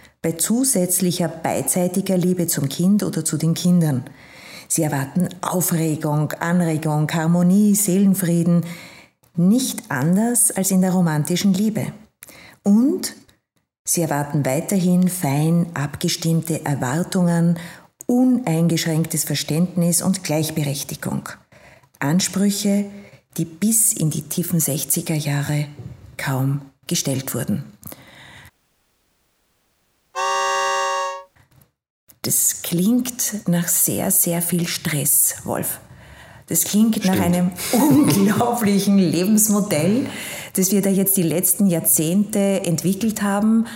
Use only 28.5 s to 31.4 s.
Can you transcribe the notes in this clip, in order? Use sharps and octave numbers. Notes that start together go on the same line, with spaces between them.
G4 C#5 A#5